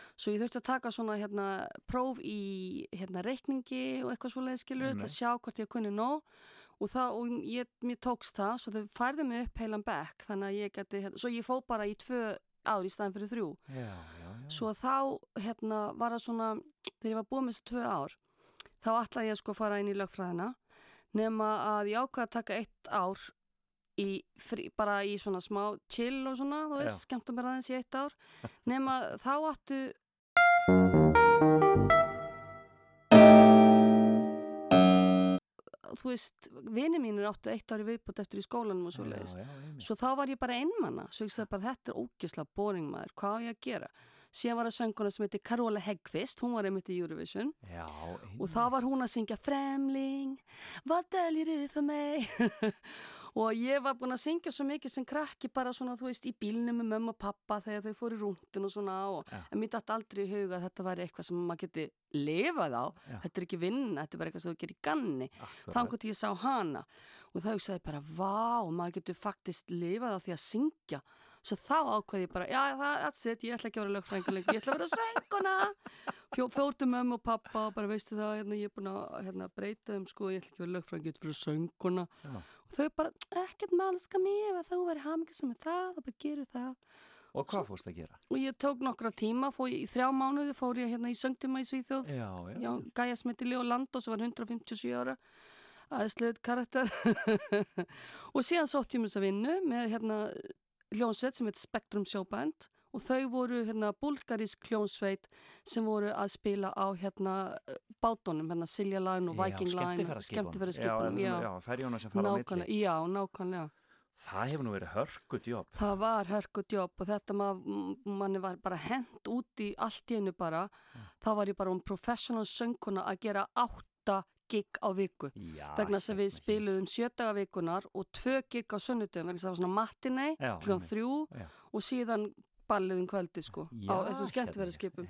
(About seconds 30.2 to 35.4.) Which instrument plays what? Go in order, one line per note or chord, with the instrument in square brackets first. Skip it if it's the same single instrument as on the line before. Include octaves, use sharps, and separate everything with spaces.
[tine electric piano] F5
F#2
D#2
A#4
D#3
G4
G1
E5
[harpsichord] A2 [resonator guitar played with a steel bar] D#4 G4
[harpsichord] F#2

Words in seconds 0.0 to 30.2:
Svo ég þurfti að taka svona hérna próf í hérna reikningi og eitthvað svoleiðis skilur til að sjá hvort ég kunni nóg. Og það, og ég, mér tókst það svo þau færði mig upp heilan bekk þannig að ég geti, hérna, svo ég fó bara í tvö ár í staðin fyrir þrjú Já, já, já. svo þá hérna var það svona þegar ég var búið með þessu tvö ár þá ætlaði ég sko að fara inn í lögfræðina nema að ég ákvað að taka eitt ár í frí, bara í svona smá chill og svona, þú veist, Já. skemmta mér aðeins í eitt ár nema þá áttu